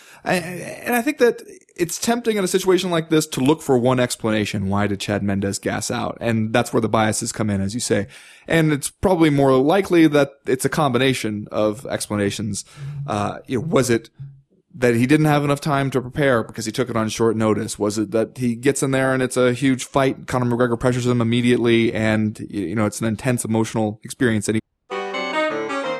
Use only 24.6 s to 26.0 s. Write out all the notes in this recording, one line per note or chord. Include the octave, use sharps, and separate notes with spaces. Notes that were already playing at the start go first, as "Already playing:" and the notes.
G3 B3 F#4
F#3 C4 D4 G4 C5 F#5
D#4
A2 D3
C#4 G4
D#3 A#3 C4 C5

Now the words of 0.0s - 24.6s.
And I think that it's tempting in a situation like this to look for one explanation. Why did Chad Mendes gas out? And that's where the biases come in, as you say. And it's probably more likely that it's a combination of explanations. Uh, you know, was it that he didn't have enough time to prepare because he took it on short notice? Was it that he gets in there and it's a huge fight? Conor McGregor pressures him immediately and, you know, it's an intense emotional experience and he